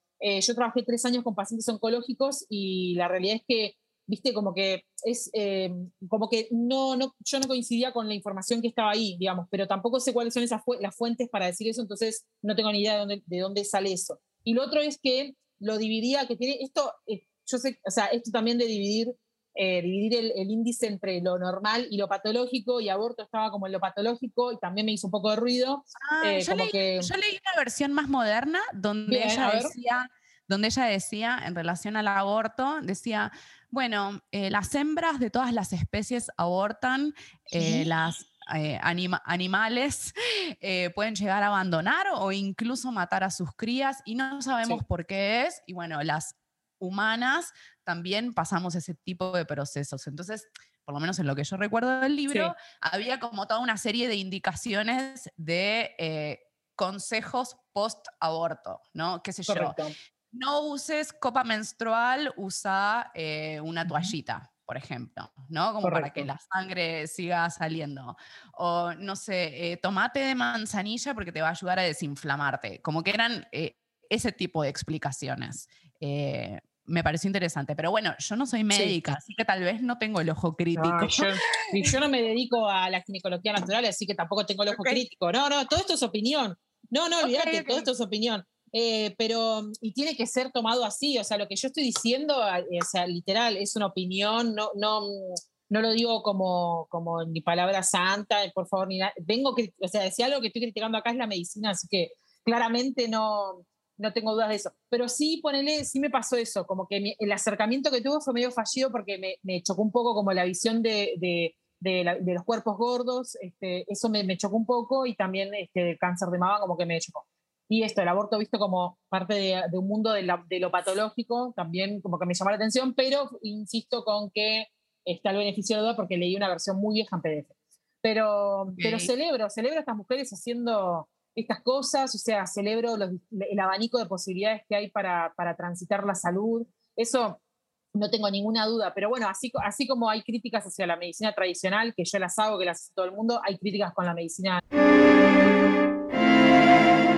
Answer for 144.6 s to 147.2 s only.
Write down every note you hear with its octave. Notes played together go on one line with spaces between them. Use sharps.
G3 C4 D4 G#4
D#3 A3 C4 E4 F4 F5